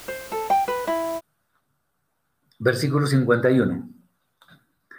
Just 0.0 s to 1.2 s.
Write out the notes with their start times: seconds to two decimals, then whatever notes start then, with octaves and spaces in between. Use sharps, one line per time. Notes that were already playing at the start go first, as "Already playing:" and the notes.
0.08 C5
0.32 A4
0.50 G5
0.68 B4
0.87 E4